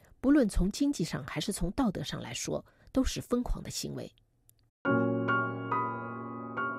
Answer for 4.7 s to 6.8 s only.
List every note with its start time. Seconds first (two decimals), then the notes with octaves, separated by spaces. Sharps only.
4.85 A#2 F#3 C#4 C#6 F6
5.28 C#6 F6
5.71 B5 D#6
6.57 C#6 F6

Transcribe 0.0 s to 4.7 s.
不论从经济上还是从道德上来说，都是疯狂的行为。